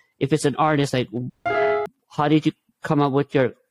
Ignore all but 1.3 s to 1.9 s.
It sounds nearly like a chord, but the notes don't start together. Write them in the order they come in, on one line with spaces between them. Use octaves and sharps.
F5 G#4 E5